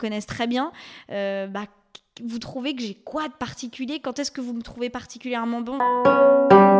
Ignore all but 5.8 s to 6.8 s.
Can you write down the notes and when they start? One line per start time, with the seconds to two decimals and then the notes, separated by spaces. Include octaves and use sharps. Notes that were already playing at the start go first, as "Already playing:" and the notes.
Already playing: B3
6.05 C#4
6.50 G3